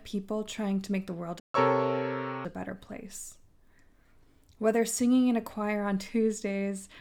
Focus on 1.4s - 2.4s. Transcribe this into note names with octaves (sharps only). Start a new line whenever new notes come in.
C3 A4 A#4 C#5 C#6 E6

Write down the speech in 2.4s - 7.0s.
a better place. Whether singing in a choir on Tuesdays,